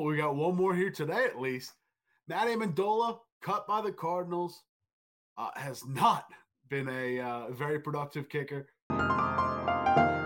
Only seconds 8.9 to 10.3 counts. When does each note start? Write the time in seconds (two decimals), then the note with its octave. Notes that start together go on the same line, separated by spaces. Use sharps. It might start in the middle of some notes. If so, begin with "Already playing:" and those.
Already playing: F2 C3 D#3 G#3 D#6
8.99 F6
9.10 C6
9.19 D6
9.38 C6
9.68 F5
9.86 G5
9.96 F2 C3 D#3 F5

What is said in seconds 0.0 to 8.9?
We got one more here today, at least. Matt Ammendola, cut by the Cardinals, uh, has not been a uh, very productive kicker.